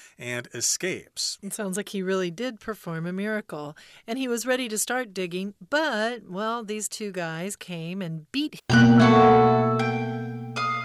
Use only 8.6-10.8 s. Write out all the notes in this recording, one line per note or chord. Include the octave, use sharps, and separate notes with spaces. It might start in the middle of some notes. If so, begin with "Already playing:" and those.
B2 A#3 G5 F6 F#6
A3 E4 F#4 A4
G5
F5 D#6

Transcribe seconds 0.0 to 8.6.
and escapes. It sounds like he really did perform a miracle. And he was ready to start digging, but, well, these two guys came and beat